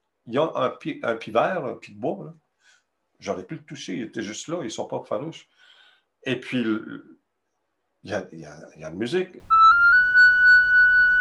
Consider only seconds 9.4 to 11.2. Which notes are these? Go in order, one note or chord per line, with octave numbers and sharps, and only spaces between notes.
E6
F6
F#6
F#6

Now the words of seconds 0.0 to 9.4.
il y a un pied, un pied vert, un pied de bois, J'aurais pu le toucher, il était juste là, ils ne sont pas farouches. Et puis, il y a, il y a, il y a une musique.